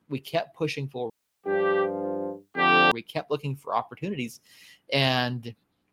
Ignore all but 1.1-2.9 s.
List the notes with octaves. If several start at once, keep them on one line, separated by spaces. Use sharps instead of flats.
G2 F3 G4
F2 D3 F3 G4